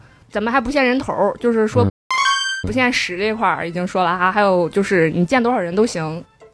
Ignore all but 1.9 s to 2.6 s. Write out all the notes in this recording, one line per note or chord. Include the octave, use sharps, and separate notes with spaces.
C6
C#6
G6